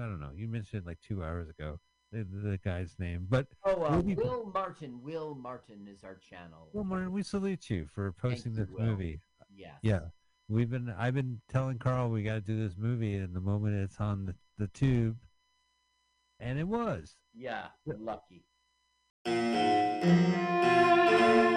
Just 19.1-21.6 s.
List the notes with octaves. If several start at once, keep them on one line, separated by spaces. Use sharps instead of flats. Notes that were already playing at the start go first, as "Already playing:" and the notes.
A#2
G#2
F2
F#2
F4
B2
A2
A#2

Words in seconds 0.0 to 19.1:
I don't know. You mentioned it like two hours ago the, the guy's name, but Oh, uh, we'll Will Martin. Will Martin is our channel. well, Martin, we salute you for posting you, this Will. movie. Yes. Yeah, we've been. I've been telling Carl we got to do this movie, and the moment it's on the, the tube, and it was. Yeah. Lucky.